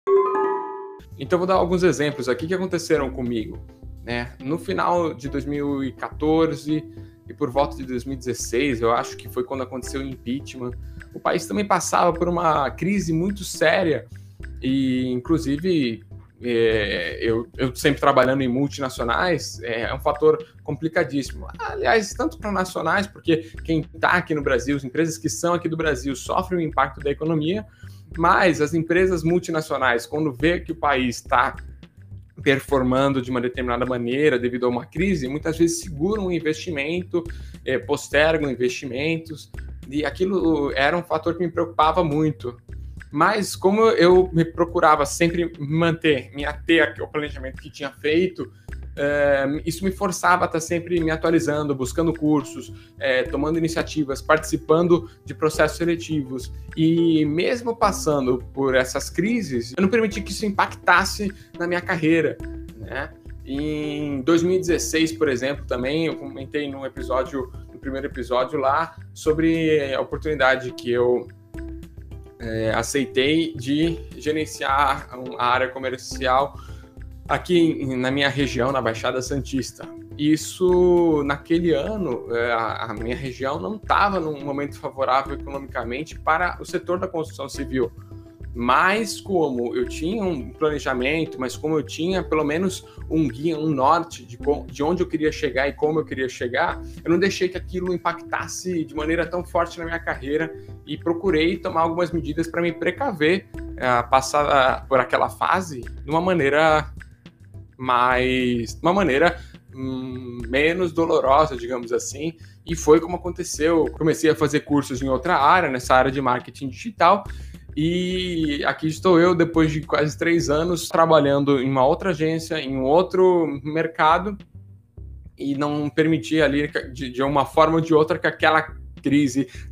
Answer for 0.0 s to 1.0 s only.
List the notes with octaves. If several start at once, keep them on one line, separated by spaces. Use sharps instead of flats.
G4
F#4
A4
D#4
F4